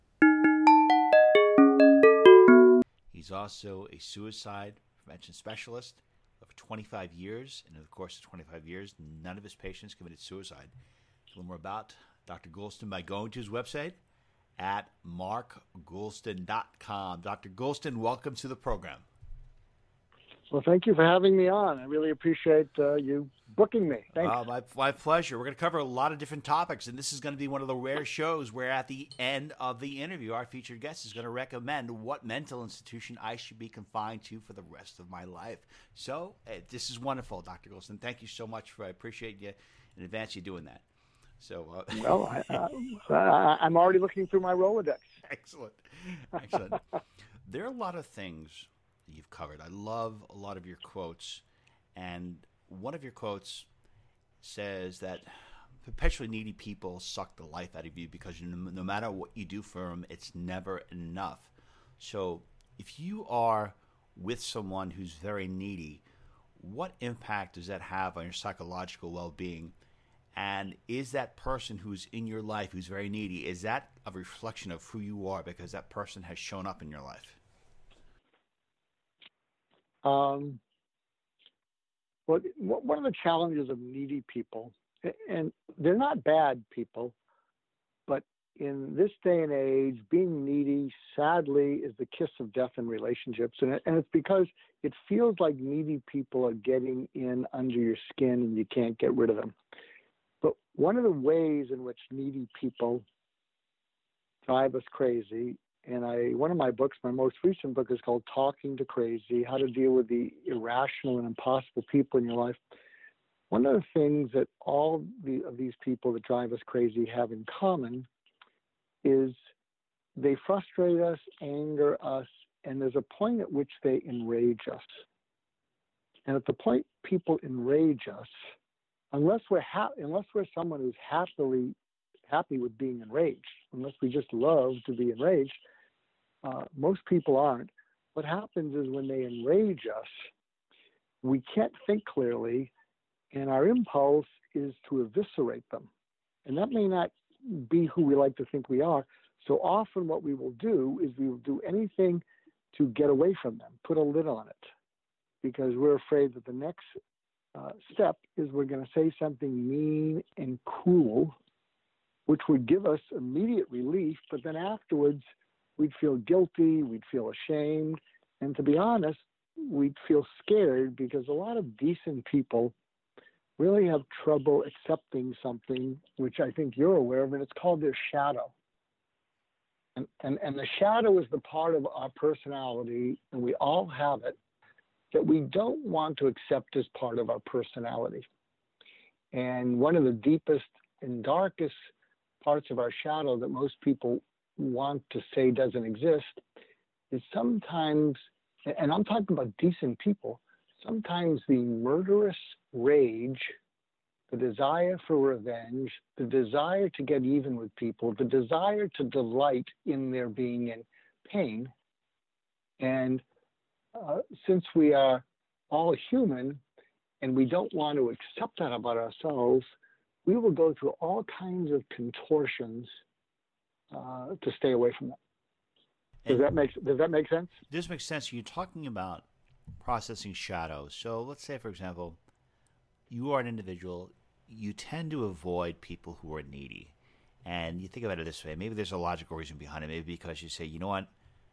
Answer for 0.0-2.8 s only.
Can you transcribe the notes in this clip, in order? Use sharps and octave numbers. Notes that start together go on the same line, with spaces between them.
D#4
D#4
A5
F#5
D#5
G#4
C#4
D#5
A4
F#4
B3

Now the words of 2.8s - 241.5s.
He's also a suicide prevention specialist over 25 years. And in the course of 25 years, none of his patients committed suicide. To learn more about Dr. Goulston by going to his website at markgoulston.com. Dr. Goulston, welcome to the program. Well, thank you for having me on. I really appreciate uh, you booking me. Thanks. Uh, my, my pleasure. We're going to cover a lot of different topics, and this is going to be one of the rare shows where, at the end of the interview, our featured guest is going to recommend what mental institution I should be confined to for the rest of my life. So, hey, this is wonderful, Dr. Goulston. Thank you so much. For, I appreciate you in advance you doing that. So, uh, well, I, uh, I'm already looking through my Rolodex. Excellent, excellent. there are a lot of things you've covered. I love a lot of your quotes, and one of your quotes says that perpetually needy people suck the life out of you because no, no matter what you do for them, it's never enough. So if you are with someone who's very needy, what impact does that have on your psychological well being? And is that person who's in your life who's very needy, is that a reflection of who you are because that person has shown up in your life? Um, well, one of the challenges of needy people, and they're not bad people, but in this day and age, being needy, sadly, is the kiss of death in relationships. And, and it's because it feels like needy people are getting in under your skin and you can't get rid of them. But one of the ways in which needy people drive us crazy and I one of my books, my most recent book, is called Talking to Crazy: How to Deal with the Irrational and Impossible People in Your Life. One of the things that all the, of these people that drive us crazy have in common is they frustrate us, anger us, and there's a point at which they enrage us. And at the point people enrage us, unless we're ha- unless we're someone who's happily happy with being enraged, unless we just love to be enraged, uh, most people aren't. What happens is when they enrage us, we can't think clearly, and our impulse is to eviscerate them. And that may not be who we like to think we are. So often, what we will do is we will do anything to get away from them, put a lid on it, because we're afraid that the next uh, step is we're going to say something mean and cruel, which would give us immediate relief, but then afterwards, we'd feel guilty, we'd feel ashamed, and to be honest, we'd feel scared because a lot of decent people really have trouble accepting something which I think you're aware of, and it's called their shadow. And, and, and the shadow is the part of our personality, and we all have it, that we don't want to accept as part of our personality. And one of the deepest and darkest parts of our shadow that most people want to say doesn't exist is sometimes, and I'm talking about decent people, sometimes the murderous rage, the desire for revenge, the desire to get even with people, the desire to delight in their being in pain. And uh, since we are all human and we don't want to accept that about ourselves, we will go through all kinds of contortions uh, to stay away from that. Does and that make Does that make sense? This makes sense. You're talking about processing shadows. So let's say, for example, you are an individual. You tend to avoid people who are needy, and you think about it this way. Maybe there's a logical reason behind it. Maybe because you say, you know what,